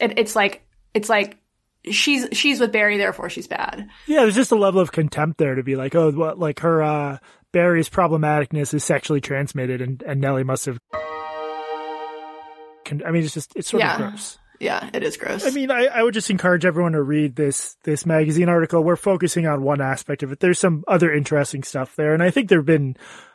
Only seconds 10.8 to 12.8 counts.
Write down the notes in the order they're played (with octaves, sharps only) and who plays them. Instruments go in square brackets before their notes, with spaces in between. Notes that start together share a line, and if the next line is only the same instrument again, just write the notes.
[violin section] D#4 A#4 G5 [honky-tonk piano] D#5 C#6 B6